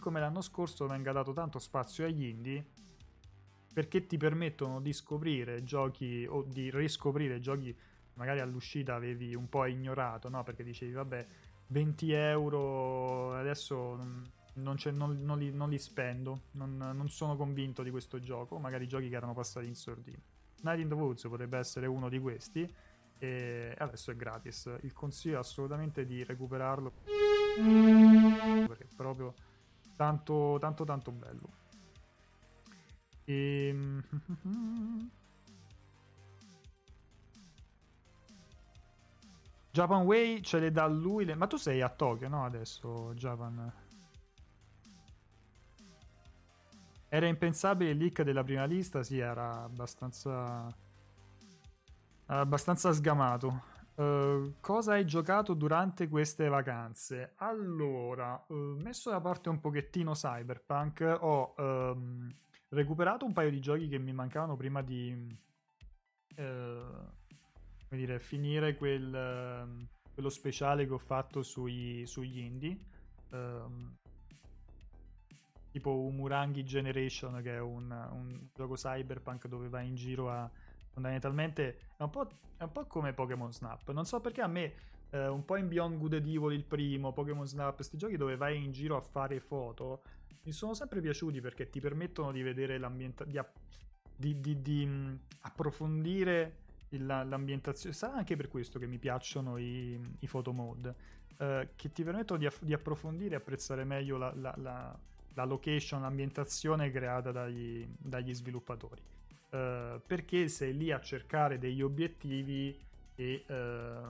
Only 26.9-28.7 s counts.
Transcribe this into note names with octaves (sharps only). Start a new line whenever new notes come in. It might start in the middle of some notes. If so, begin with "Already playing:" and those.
G#4
A3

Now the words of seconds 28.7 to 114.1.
perché è proprio tanto tanto tanto bello. E... Ehm, Japan Way ce le dà lui. Le... Ma tu sei a Tokyo, no? Adesso, Japan. Era impensabile il leak della prima lista, sì, era abbastanza. abbastanza sgamato. Uh, cosa hai giocato durante queste vacanze? Allora, uh, messo da parte un pochettino Cyberpunk, ho um, recuperato un paio di giochi che mi mancavano prima di uh, dire, finire quel, ehm, quello speciale che ho fatto sui, sugli indie. Um, tipo Umurangi Generation, che è un, un, gioco cyberpunk dove vai in giro a fondamentalmente è un po', è un po come Pokémon Snap. Non so perché a me eh, un po' in Beyond Good and Evil il primo, Pokémon Snap, questi giochi dove vai in giro a fare foto, mi sono sempre piaciuti perché ti permettono di vedere l'ambiente, di, di, di, di mh, approfondire l'ambientazione. Sarà anche per questo che mi piacciono i, i photo mode, eh, che ti permettono di, aff- di, approfondire e apprezzare meglio la, la, la, la location, l'ambientazione creata dagli, dagli sviluppatori. Eh, perché sei lì a cercare degli obiettivi e eh,